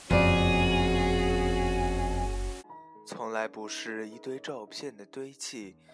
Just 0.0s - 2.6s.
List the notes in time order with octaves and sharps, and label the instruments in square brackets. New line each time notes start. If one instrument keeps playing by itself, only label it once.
[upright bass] F#1 [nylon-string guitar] F2 D5 [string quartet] C#4 F#4 [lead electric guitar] G#4